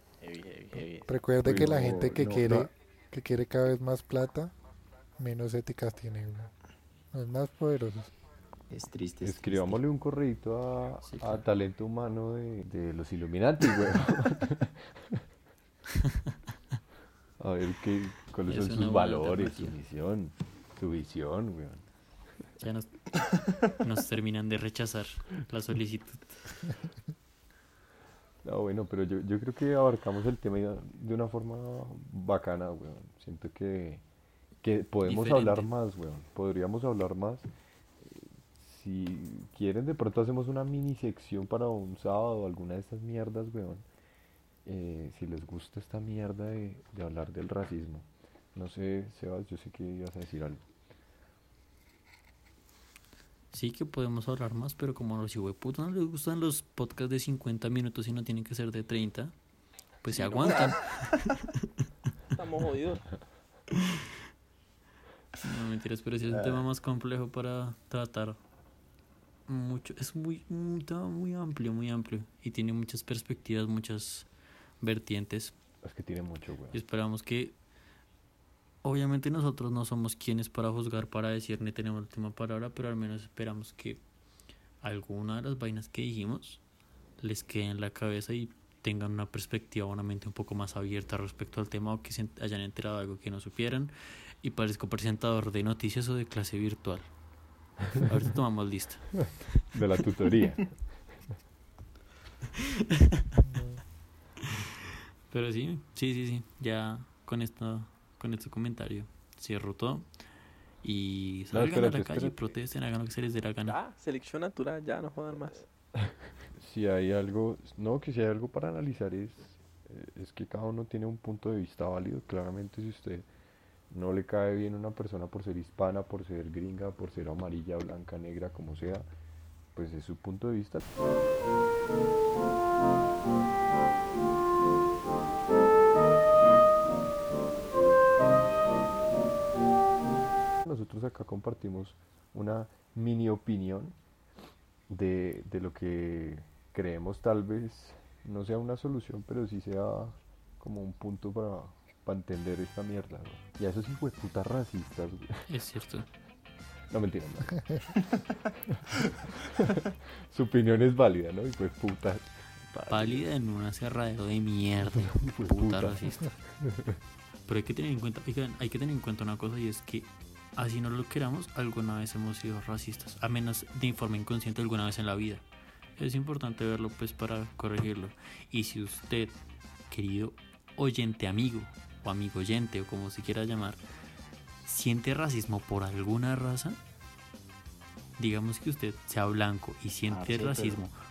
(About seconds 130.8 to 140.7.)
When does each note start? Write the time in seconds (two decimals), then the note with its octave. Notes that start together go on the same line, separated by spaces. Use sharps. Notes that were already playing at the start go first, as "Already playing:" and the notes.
130.97 D2 C3 D#3 A3 D4 C5
131.42 A#2 F3 A#3 A#4
131.87 C3 D#3 A#3 D#4 A4
132.32 D2 C3 F3 A#3 F4
132.77 F2 C3 F3 A3 D#4
133.22 A#2 G3 C4 G4
133.67 D2 D3 G3 C4
134.12 D#2 D3 A3 F4
134.57 F2 D#3 A3 C4 D#4
135.02 D#2 D3 G3 C4 D#4 G4
135.47 A2 G3 C4 D#4 A4
135.93 D#2 D#3 A#3 D#4 D#5
136.37 C2 A#2 G3 A#3
136.83 F2 C3 D#3 A#3 D#4 D5
137.28 D2 D3 G3 C4 D#4
137.73 F2 D3 F3 C5
138.18 C3 D#3 G3 D4 D#5
138.64 C2 A#2 G3 D4
139.08 D2 C3 F3 A#3 D#4 D5
139.53 A#2 F3 A#3 G4
139.98 D2 C3 D#3 A#3 D#4 G4